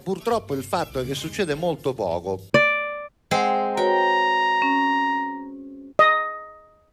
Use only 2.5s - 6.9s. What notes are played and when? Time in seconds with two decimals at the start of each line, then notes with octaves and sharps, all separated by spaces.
2.54 D5
3.31 G#3 C4 C5 F#5 G5
3.77 F#4 B4 C#5 G5 A#5
4.62 C#4
5.99 D#5